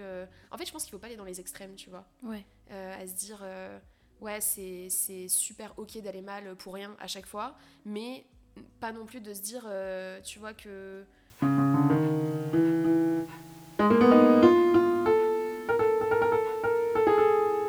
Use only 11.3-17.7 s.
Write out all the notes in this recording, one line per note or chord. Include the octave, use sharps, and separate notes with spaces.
C#3
C#3
D3
D#3
E3
E3
G#3
A#3
B3
D#4
F4
F4
A4
A#4
A4
A4
A#4
A#4
A4
A#4
A4
G#4
A4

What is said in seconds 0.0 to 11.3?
euh, En fait, je pense qu'il faut pas aller dans les extrêmes, tu vois Ouais. euh, à se dire euh, ouais c'est c'est super ok d'aller mal pour rien à chaque fois mais pas non plus de se dire tu vois que